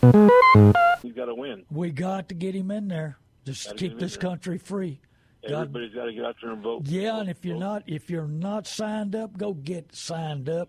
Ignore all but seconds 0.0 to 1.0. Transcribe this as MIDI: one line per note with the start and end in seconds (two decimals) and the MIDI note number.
0.03 0.11 47
0.14 0.28 56
0.29 0.40 71
0.42 0.54 84
0.54 0.71 44
0.75 0.94 77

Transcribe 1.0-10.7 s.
He's got to win. We got to get him in there. Just Gotta keep this there. country free. Everybody's got to get out there and vote. yeah, Vote, and if you're vote. not if you're not signed up, go get signed up.